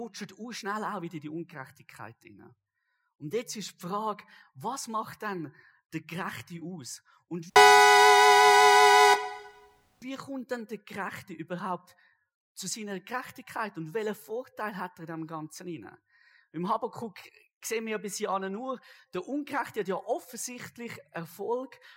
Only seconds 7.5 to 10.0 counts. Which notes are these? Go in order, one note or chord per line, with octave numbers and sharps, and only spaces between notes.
G#4 F#5 B5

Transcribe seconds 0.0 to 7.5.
rutschen auch schnell auch wieder in die Ungerechtigkeit hinein. Und jetzt ist die Frage, was macht denn der Gerechte aus? Und